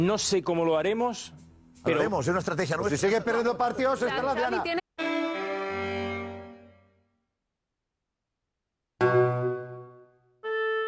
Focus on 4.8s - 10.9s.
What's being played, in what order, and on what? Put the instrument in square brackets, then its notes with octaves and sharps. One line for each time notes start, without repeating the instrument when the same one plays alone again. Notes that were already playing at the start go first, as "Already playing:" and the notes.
[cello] D4 [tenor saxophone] E4
[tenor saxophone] G3 [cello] D5
[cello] F#2 A#3
[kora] B2
[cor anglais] A4